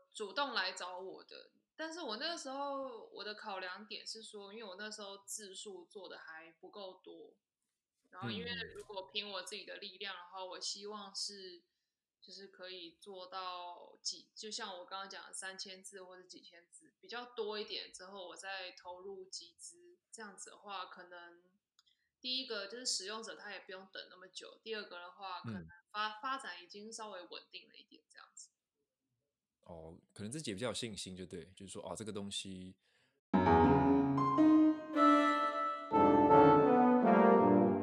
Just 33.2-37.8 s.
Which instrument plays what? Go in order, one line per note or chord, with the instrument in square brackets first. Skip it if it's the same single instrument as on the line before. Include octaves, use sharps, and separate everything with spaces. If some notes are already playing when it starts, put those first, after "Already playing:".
[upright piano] F#2
E2
C#3
C6
D#4
[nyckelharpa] D4 E5
[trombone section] C2 F2 G#2 C3 D4 A4
A#1 F2 D3 D#3 C#4 A4
B3
F3 G3 A3 A#3
G2 A#2